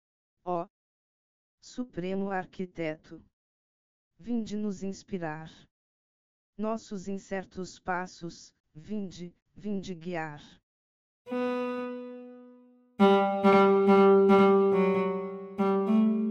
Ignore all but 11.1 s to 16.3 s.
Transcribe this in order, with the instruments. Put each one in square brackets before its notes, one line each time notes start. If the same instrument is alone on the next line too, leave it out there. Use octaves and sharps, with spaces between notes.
[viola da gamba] B3
G3
G3
G3
G3
F#3
G3
A3